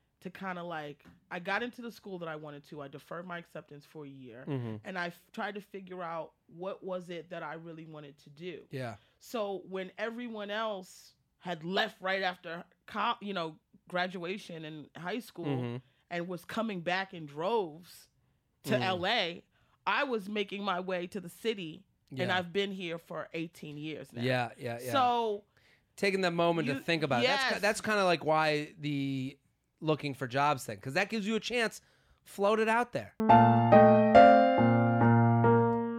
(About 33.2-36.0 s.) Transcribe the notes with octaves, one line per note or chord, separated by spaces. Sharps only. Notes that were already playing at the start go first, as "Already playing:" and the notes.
Already playing: A3
A#2 F5 A5
A3 D#5 G5
C4 D5 F5
A#2
A#2
A#3